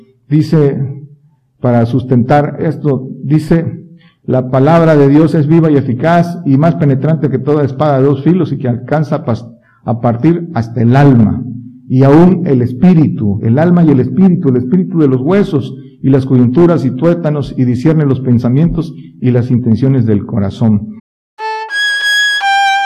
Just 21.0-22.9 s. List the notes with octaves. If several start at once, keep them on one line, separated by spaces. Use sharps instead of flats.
A4
G#6
G#6
G5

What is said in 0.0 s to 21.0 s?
dice, para sustentar esto, dice, la palabra de Dios es viva y eficaz y más penetrante que toda espada de dos filos y que alcanza a partir hasta el alma y aún el espíritu, el alma y el espíritu, el espíritu de los huesos y las coyunturas y tuétanos y discierne los pensamientos y las intenciones del corazón.